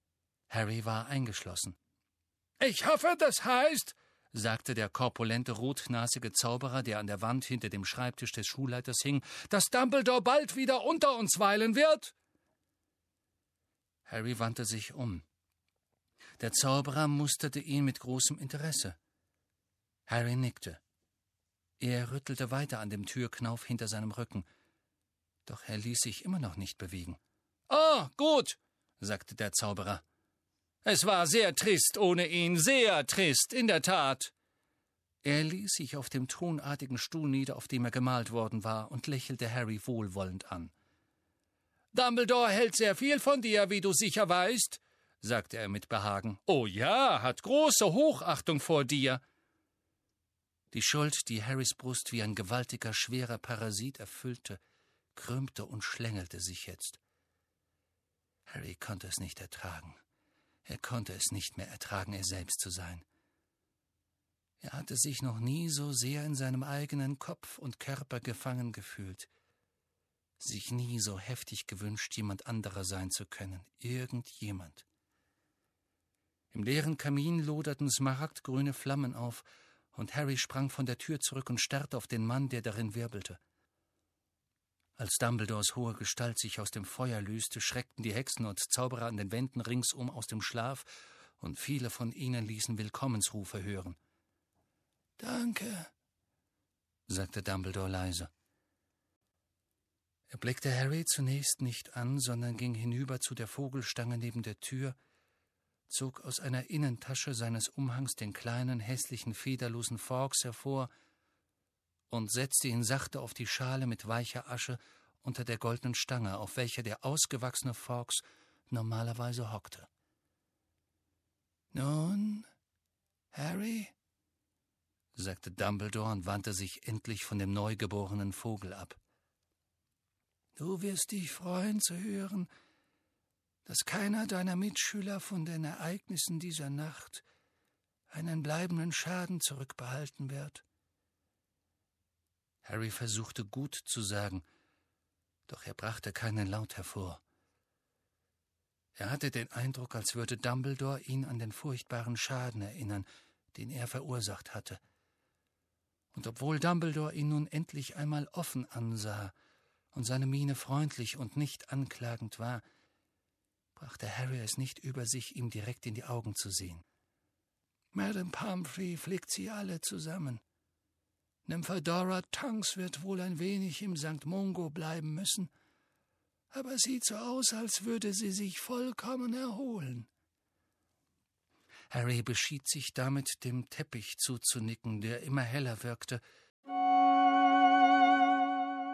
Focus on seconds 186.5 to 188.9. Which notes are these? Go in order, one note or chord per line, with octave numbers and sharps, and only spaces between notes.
C#4 F#5